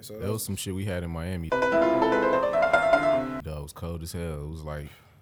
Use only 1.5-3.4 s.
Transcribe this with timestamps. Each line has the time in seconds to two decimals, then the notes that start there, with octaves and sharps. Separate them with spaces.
1.52 C3 B4
1.62 B4
1.72 E1 E4
1.82 F4
1.92 C3
2.02 A4
2.12 G#3 B4
2.22 C5
2.33 E2 C5
2.43 D5
2.52 E2 E5
2.62 F5
2.73 E2 F5
2.82 E5
2.93 D3 F5
3.03 E5
3.13 C3